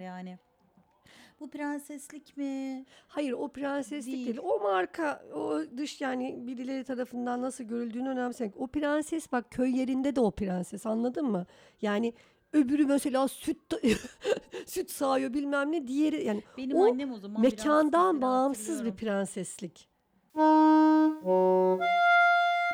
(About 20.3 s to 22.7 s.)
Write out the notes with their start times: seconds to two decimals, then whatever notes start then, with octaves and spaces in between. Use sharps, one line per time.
20.37 D#4
21.24 F#3
21.81 F5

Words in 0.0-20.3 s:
yani. Bu prenseslik mi? Hayır o prenseslik Değil. değil. O marka o dış yani birileri tarafından nasıl görüldüğünü önemsemek. O prenses bak köy yerinde de o prenses anladın mı? Yani öbürü mesela süt süt sağıyor bilmem ne diğeri yani Benim o annem o zaman mekandan bağımsız bir prenseslik.